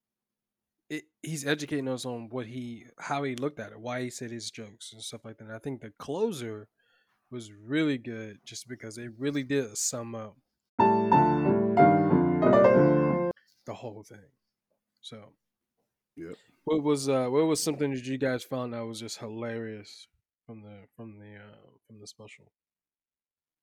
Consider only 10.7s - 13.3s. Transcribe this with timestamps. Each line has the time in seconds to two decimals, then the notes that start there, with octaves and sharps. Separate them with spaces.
10.79 A2 G3 A5
11.12 D2 D3 F3 A5
11.45 A2 G3
11.77 G2 D#3 G3 F5
12.10 F2 D3 F3
12.42 C2 A#2 G3 D#5
12.53 D5
12.64 C5
12.75 D2 D3 F3
13.10 F3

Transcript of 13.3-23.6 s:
the whole thing. So, Yep. what was uh, what was something that you guys found that was just hilarious from the from the uh, from the special?